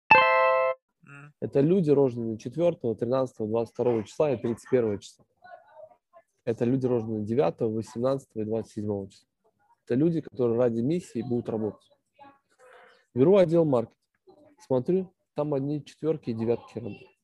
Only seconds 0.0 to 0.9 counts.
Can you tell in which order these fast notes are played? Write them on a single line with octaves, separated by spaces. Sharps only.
A5 C5 C6 E5